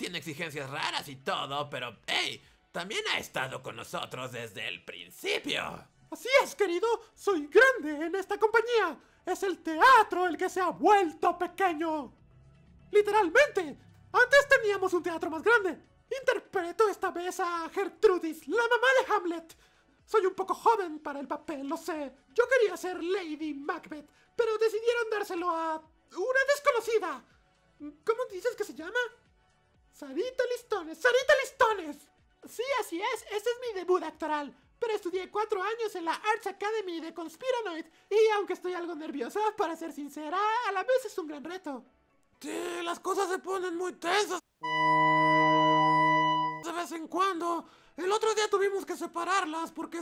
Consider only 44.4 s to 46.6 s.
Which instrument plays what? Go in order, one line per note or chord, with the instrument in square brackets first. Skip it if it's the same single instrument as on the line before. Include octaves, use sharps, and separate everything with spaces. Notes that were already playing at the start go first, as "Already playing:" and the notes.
[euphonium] D#3 [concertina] B5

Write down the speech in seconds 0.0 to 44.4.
tiene exigencias raras y todo, pero hey, también ha estado con nosotros desde el principio. Así es, querido. Soy grande en esta compañía. Es el teatro el que se ha vuelto pequeño. Literalmente. Antes teníamos un teatro más grande. Interpreto esta vez a Gertrudis, la mamá de Hamlet. Soy un poco joven para el papel, lo sé. Yo quería ser Lady Macbeth, pero decidieron dárselo a una desconocida. ¿Cómo dices que se llama? Sarita Listones, Sarita Listones. Sí, así es, este es mi debut actoral. Pero estudié cuatro años en la Arts Academy de Conspiranoid y aunque estoy algo nerviosa, para ser sincera, a la vez es un gran reto. Sí, las cosas se ponen muy tensas